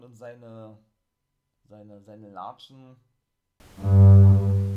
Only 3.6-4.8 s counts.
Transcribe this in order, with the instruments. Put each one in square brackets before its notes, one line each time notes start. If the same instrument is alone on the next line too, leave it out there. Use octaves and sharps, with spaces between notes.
[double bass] G2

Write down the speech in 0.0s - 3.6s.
und seine, seine, seine Latschen